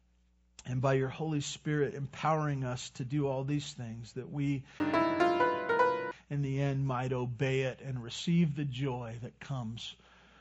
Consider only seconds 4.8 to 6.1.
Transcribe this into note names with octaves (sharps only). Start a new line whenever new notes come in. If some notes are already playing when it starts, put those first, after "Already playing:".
Already playing: G2 D3 D4 D#4
E4
F4
B4
A#4
B4